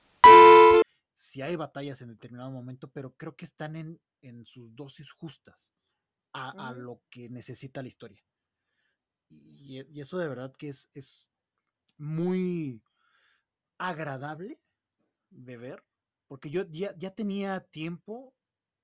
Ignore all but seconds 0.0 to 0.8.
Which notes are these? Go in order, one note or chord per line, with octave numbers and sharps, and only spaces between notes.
F4 A4 B5